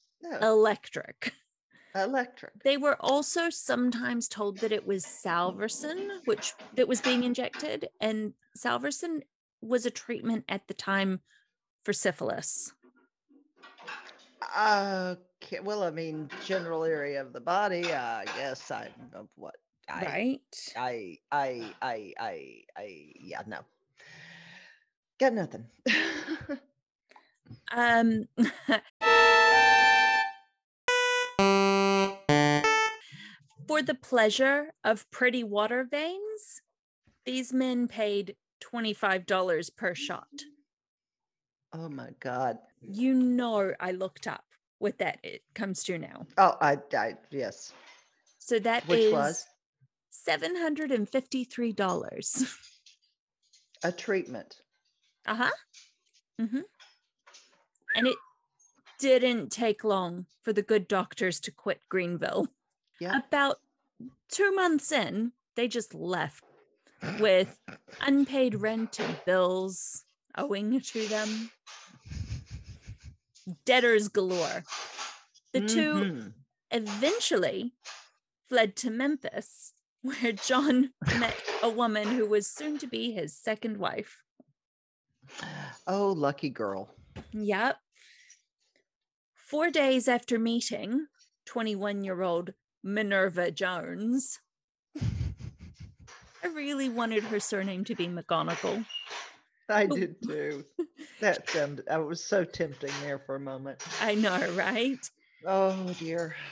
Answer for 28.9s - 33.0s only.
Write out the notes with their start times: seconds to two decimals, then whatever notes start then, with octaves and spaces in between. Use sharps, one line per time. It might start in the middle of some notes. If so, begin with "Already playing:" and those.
29.03 A#4 E5 A5
29.53 G5
30.88 B4
31.39 G3
32.29 D3
32.64 A4